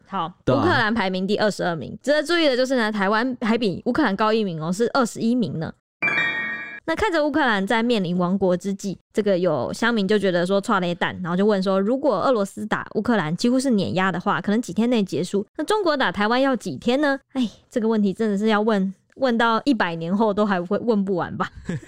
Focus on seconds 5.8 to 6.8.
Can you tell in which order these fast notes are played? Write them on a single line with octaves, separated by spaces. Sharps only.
D7 G#6 C#7 A#6